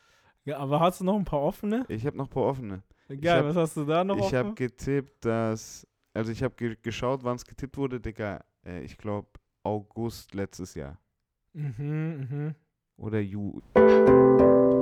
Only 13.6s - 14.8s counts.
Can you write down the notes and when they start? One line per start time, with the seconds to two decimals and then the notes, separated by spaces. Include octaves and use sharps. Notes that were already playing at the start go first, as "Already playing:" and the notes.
13.76 A3 G4 B4
14.07 C3 G4 B4
14.39 C3 B4 D5